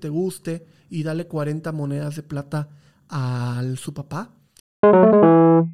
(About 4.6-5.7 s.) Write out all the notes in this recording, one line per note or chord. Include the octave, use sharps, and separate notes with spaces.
G#3
F#3
A3
G#3
E3